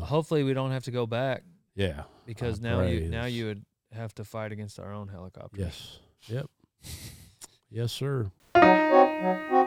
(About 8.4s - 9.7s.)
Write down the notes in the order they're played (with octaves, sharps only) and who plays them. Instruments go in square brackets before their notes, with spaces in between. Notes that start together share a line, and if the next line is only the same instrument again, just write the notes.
[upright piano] F4
[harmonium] F#3 [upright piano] D#4
[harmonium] C4 F#4 C#5
F#3
C4 F#4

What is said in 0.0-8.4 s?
hopefully we don't have to go back Yeah. because I now you pray now it's- you would have to fight against our own helicopter. Yes. Yep. yes, sir.